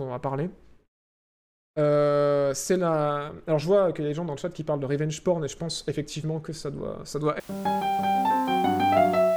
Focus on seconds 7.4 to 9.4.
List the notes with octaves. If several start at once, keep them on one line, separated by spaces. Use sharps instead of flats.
G3
G3 G#5
G3 G5
G3 G5
C4
A5
C4
F#3 G5
G2 F#5
G2 G5
E5
F#3 F5
E5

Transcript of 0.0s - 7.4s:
on va parler. C'est la. Alors je vois qu'il y a des gens dans le chat qui parlent de revenge porn et je pense effectivement que ça doit, ça doit